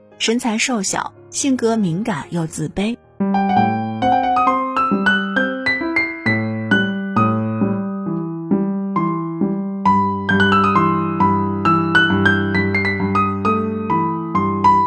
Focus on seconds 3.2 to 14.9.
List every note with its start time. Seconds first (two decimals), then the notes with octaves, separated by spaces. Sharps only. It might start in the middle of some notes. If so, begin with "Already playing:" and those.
Already playing: G3
3.34 G5
3.49 F#5
3.56 A2 G5
4.02 C4 F#5
4.12 G5
4.23 F#5
4.36 D#6
4.46 C4 C6
4.77 E6
4.91 G3
5.06 F#6
5.36 C4 G6
5.66 B6
5.81 E4
5.96 C7
6.26 A2 B6
6.71 G3 F#6
7.16 A2 D#6
7.61 G3
8.06 E3
8.51 G3
8.96 E3 C6
9.41 G3
9.85 G2 B5
10.29 G2 G6
10.40 F#6
10.52 E6
10.64 D#6
10.75 E3 C6
11.20 G2 B5
11.65 E3 E6
11.95 F#6
12.10 G2
12.26 G6
12.55 G2 B6
12.75 C7
12.85 B6
13.00 G2
13.15 D#6
13.45 A3 D#6
13.90 E3 B5
14.35 G2 C6
14.64 B5